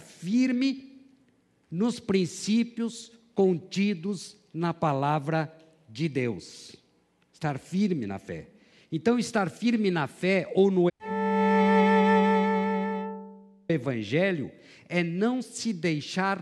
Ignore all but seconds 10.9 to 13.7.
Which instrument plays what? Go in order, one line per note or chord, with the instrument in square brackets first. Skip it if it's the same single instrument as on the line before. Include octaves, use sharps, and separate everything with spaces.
[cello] G3 A4